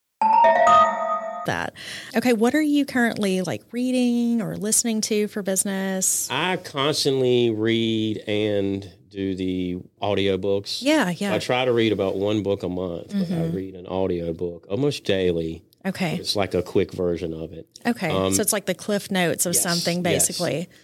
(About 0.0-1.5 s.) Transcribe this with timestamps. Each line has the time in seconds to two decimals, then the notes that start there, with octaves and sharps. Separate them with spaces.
0.21 A5
0.33 A#5
0.44 E5
0.55 F5
0.67 D#6